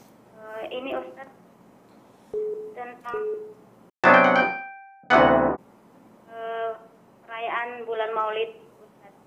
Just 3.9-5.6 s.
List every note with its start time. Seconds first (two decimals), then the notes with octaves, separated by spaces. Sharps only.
4.04 C3 F#3 B3 D4 A5
4.14 G5
4.24 F#5
4.36 G5
5.10 D2 C3 E3 B3 F#5